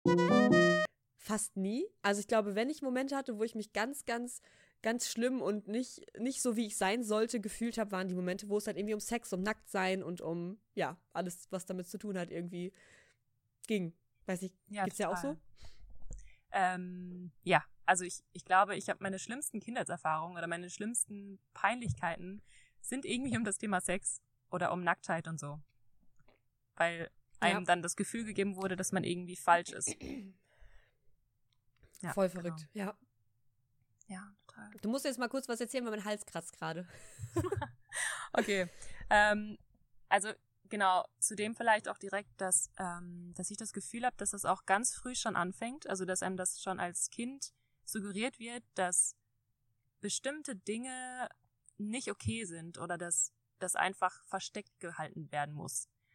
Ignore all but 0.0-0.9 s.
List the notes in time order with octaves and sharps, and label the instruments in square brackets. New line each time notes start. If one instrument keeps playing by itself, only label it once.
[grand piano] F3 [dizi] B4
[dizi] B4
[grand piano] G#3 B3 [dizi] D5
[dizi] D#5
[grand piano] F3 [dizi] D#5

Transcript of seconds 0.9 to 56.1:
fast nie. Also ich glaube, wenn ich Momente hatte, wo ich mich ganz, ganz, ganz schlimm und nicht, nicht so, wie ich sein sollte, gefühlt habe, waren die Momente, wo es halt irgendwie um Sex, um Nacktsein und um, ja, alles, was damit zu tun hat, irgendwie ging. Weiß ich, ja, geht's ja auch so? Ähm, ja, also ich, ich glaube, ich habe meine schlimmsten Kindheitserfahrungen oder meine schlimmsten Peinlichkeiten sind irgendwie um das Thema Sex oder um Nacktheit und so. Weil einem ja. dann das Gefühl gegeben wurde, dass man irgendwie falsch ist. Ja, Voll verrückt, genau. ja. Ja, total. Du musst jetzt mal kurz was erzählen, weil mein Hals kratzt gerade. okay. Ähm, also genau, zudem vielleicht auch direkt, dass, ähm, dass ich das Gefühl habe, dass das auch ganz früh schon anfängt. Also dass einem das schon als Kind suggeriert wird, dass bestimmte Dinge nicht okay sind oder dass das einfach versteckt gehalten werden muss.